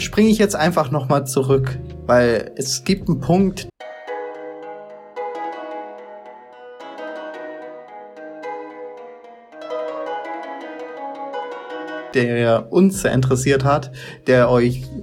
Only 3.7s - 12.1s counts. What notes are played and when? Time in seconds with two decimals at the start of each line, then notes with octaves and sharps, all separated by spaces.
3.80 A#3 D#5 F#5
4.07 D#3 G#4 B4
4.34 D#3
4.63 G#3
4.90 B2
5.16 B2 G#4 B4
5.35 E4 G#4
5.44 B3
5.52 D#4 F#4
5.71 G#3
5.98 B2
6.26 B2
6.53 B3
6.80 G#3 C#4 E4
6.98 B3 D#4
7.07 D#3
7.16 D#4 F#4
7.34 D#3 F#4 A#4
7.62 B3
7.88 G#3
8.17 D#3
8.42 D#3 G#4 B4
8.70 B3
8.97 A#3
9.24 A#3
9.52 D#3
9.61 E5
9.70 B4 D#5
9.79 D#3
9.88 A#4 C#5
10.06 A#3 G#4 B4
10.25 E4 G#4
10.34 A#3
10.43 C#4 E4
10.60 D#3 B3 D#4
10.79 B3
10.88 D#3
10.97 C#4
11.15 G#3 C#4
11.33 G#4 B4
11.42 E3
11.51 F#4 A#4
11.70 E3 D#4 F#4
11.88 D#4 F#4
11.97 B3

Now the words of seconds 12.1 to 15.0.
der uns sehr interessiert hat, der euch